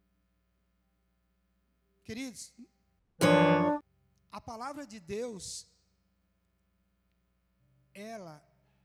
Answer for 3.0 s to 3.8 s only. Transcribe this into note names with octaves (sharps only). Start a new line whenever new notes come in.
F#2 E3 F3 D4 C#5